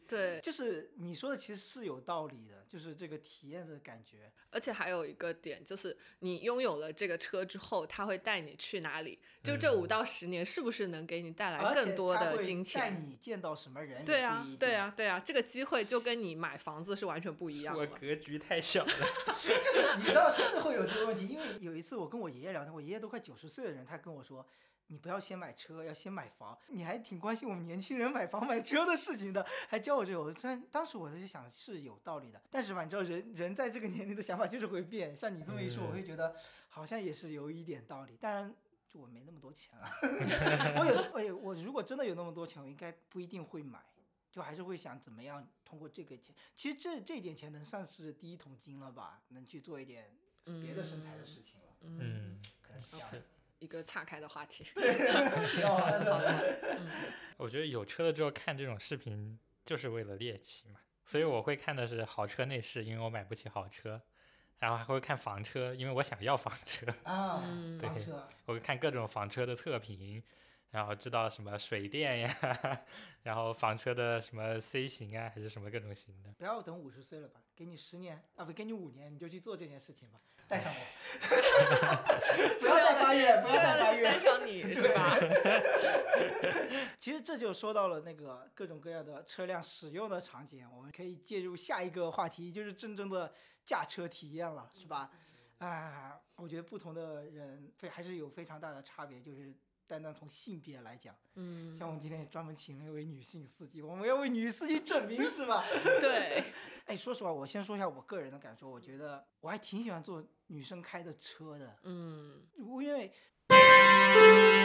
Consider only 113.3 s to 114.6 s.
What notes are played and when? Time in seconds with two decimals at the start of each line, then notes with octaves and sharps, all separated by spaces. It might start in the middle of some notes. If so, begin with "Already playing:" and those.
113.51 G3 C5
114.15 A4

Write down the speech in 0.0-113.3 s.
对，就是你说的其实是有道理的，就是这个体验的感觉。而且还有一个点就是，你拥有了这个车之后，它会带你去哪里？就这嗯五到十年，是不是能给你带来更多的金钱带？你见到什么人？对啊，对，啊，对啊，这个机会就跟你买房子是完全不一样我的。格局太小了。就是你知道是会有这个问题，因为有一次我跟我爷爷聊天，我爷爷都快九十岁的人，他跟我说。你不要先买车，要先买房。你还挺关心我们年轻人买房买车的事情的，还教我这个。我虽然当时我在想是有道理的，但是吧，你知道人人在这个年龄的想法就是会变。像你这么一说，嗯我会觉得好像也是有一点道理。当然，就我没那么多钱了。我有，我有，我如果真的有那么多钱，我应该不一定会买。就还是会想怎么样通过这个钱，其实这这点钱能算是第一桶金了吧，能去做一点别的身材的事情了，嗯，可能是这样子。一个岔开的话题。挺好玩的。我觉得有车了之后看这种视频就是为了猎奇嘛，所以我会看的是豪车内饰，因为我买不起豪车，然后还会看房车，因为我想要房车，啊，嗯房车，我会看各种房车的测评，然后知道什么水电呀，然后房车的什么 C 型啊，还是什么各种型的。不要等五十岁了吧，给你十年啊，不给你五年，你就去做这件事情吧，带上我。不要再发愿，不要重要再发愿的是带。上你是吧？其实这就说到了那个各种各样的车辆使用的场景，我们可以介入下一个话题，就是真正的驾车体验了，是吧？啊，我觉得不同的人非还是有非常大的差别，就是单单从性别来讲，嗯，像我们今天也专门请了一位女性司机，我们要为女司机证明，是吧？对，哎，说实话，我先说一下我个人的感受，我觉得我还挺喜欢坐女生开的车的，嗯因为